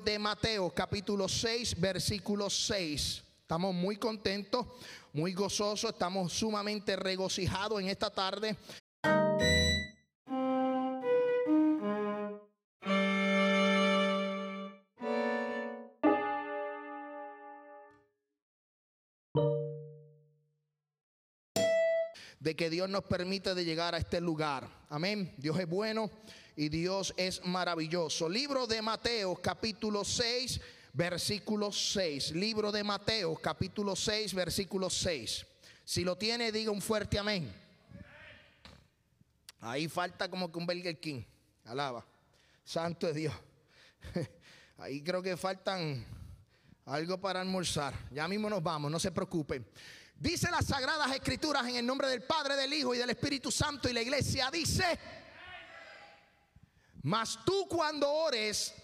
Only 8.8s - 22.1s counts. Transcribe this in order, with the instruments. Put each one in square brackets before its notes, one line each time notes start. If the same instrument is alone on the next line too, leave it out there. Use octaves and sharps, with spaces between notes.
[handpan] D3 G3 A3 [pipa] D#4 A#4 D#5
[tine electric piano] E2 B4 A#6 [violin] B6
[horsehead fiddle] C4
B4
D#4
G#3
[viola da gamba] G3 A4 D5
[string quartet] A#3 B3 A4 C#5 D5
[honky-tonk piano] D4 G#4
[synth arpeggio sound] D3 A#4 D5
[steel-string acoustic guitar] E5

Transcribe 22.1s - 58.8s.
de que Dios nos permite de llegar a este lugar. Amén. Dios es bueno y Dios es maravilloso. Libro de Mateo capítulo 6, versículo 6. Libro de Mateo capítulo 6, versículo 6. Si lo tiene, diga un fuerte amén. Ahí falta como que un King. Alaba. Santo es Dios. Ahí creo que faltan algo para almorzar. Ya mismo nos vamos, no se preocupen. Dice las sagradas escrituras en el nombre del Padre, del Hijo y del Espíritu Santo y la iglesia dice, mas tú cuando ores,